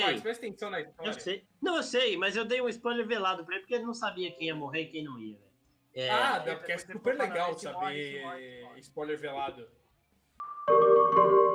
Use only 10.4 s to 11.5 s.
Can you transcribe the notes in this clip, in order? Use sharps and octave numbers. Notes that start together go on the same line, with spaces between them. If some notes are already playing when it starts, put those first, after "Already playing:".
Already playing: D6
G4 A#4 D5 C#6
D6
C#6
C#6
G4 A#4 D5 C6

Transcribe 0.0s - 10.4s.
Marcos, presta atenção na história. Eu sei. Não, eu sei, mas eu dei um spoiler velado pra ele porque ele não sabia quem ia morrer e quem não ia, velho. É, Ah, é, porque é super legal morre, esse saber morre, morre. spoiler velado.